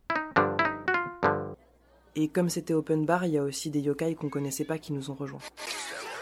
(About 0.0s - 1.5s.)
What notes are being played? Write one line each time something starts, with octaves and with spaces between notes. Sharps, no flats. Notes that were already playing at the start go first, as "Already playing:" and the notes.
E4
D#4
G2 D3 F3 D4
E4
D#4
F#4
F4
G2 D3 F3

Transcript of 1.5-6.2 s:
Et comme c'était open bar, il y a aussi des yokai qu'on connaissait pas qui nous ont rejoints.